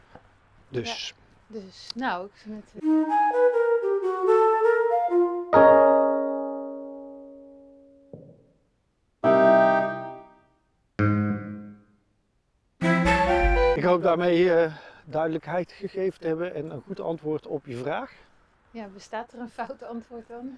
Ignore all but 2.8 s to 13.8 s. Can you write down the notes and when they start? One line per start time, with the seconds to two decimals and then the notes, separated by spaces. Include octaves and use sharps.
2.82 D#4
3.09 G#5
3.32 B4
3.53 A#4
3.82 G4
4.02 F#4
4.26 A4
4.63 A#4
4.90 F5
5.10 F4
5.53 C#4 G#4 A#4 D#5
9.24 C3 G3 D#4 E4 G4 A#4 E5 G5
10.99 G#2
12.82 F3 C4 E4
13.05 C2 C#5 A5
13.27 F4 G5
13.41 G1
13.56 B4